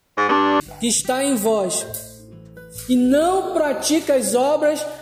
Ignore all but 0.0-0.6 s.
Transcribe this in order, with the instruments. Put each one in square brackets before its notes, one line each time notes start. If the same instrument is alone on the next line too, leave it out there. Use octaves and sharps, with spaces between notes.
[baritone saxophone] G#2
[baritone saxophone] G2 [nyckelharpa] D4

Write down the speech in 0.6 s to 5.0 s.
que está em vós, e não pratica as obras